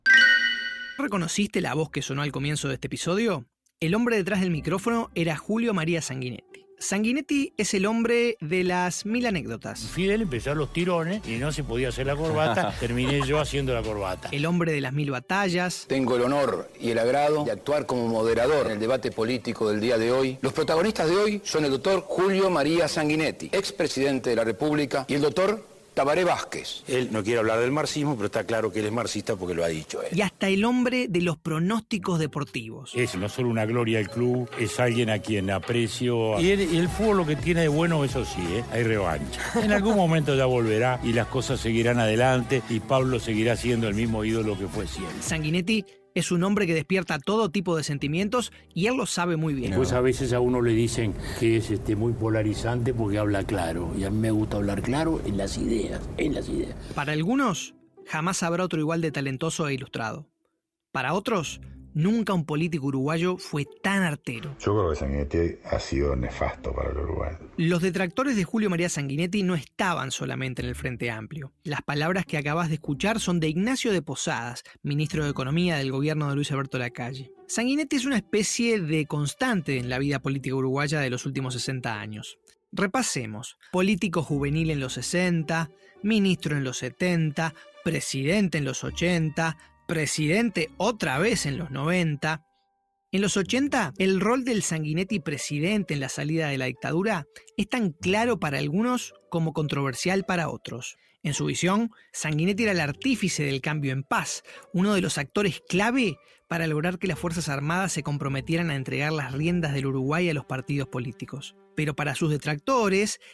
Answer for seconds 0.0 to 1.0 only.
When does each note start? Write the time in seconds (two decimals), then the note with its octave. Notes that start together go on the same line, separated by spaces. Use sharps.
0.06 G6
0.10 B6
0.14 A#6
0.17 F#7
0.21 F#6